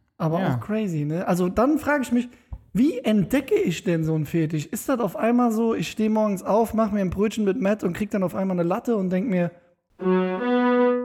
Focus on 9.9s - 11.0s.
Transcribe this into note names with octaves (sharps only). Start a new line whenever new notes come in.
F#3
B3